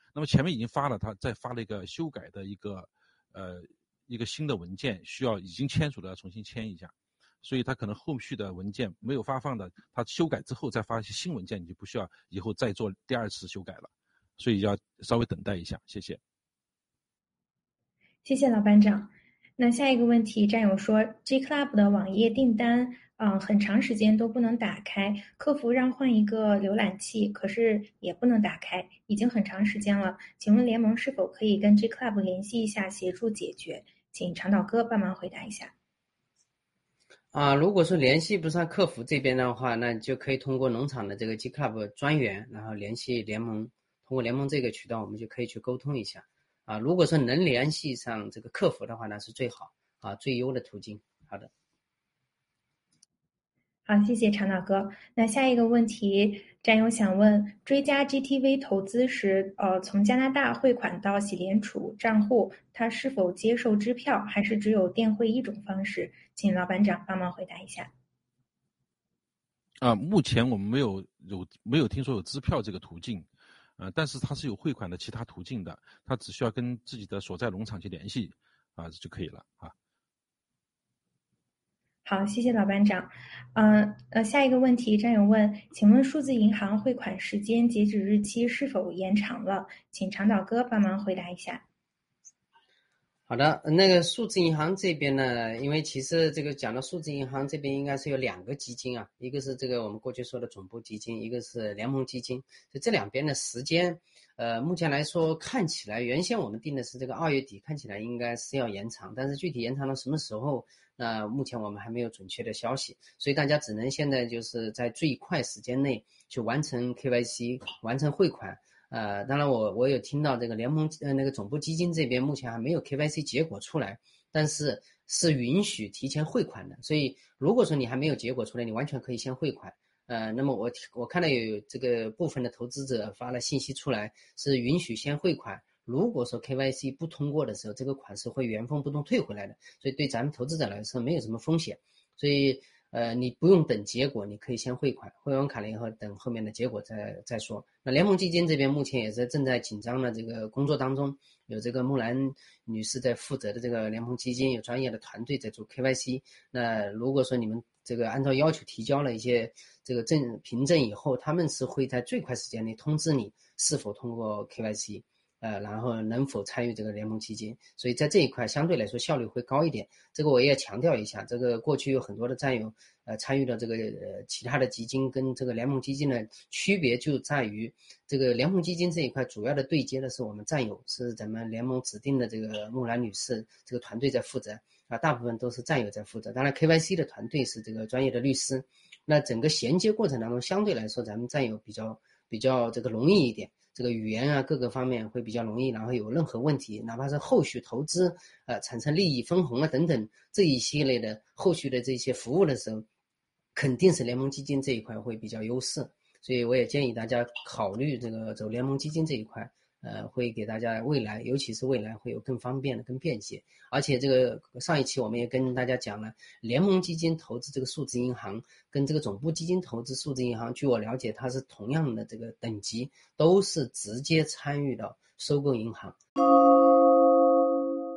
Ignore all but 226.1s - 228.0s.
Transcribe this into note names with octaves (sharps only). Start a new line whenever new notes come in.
C#4 E4 C5 F5 C#6 D#6